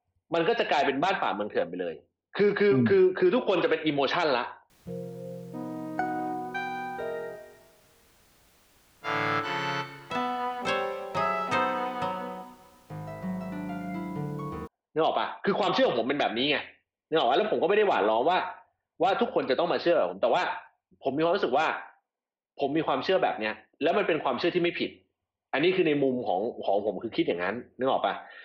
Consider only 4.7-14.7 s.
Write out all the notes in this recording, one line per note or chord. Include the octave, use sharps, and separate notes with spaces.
C3 F3 A#4
B3 D#4
B3 F#4 F#5
G5
G#4 A#4 D#5 E5
A2 D3 E3 F5
C#3 F3 A4 F#6
B3 E5 A5
G3 A4 C5 C#5
F#3 G#4 E5
B3 D#4 A4 C5
F#3
G#1
E5
F#3
E5
D4
F5
C7
E4
D3
C#6
D#2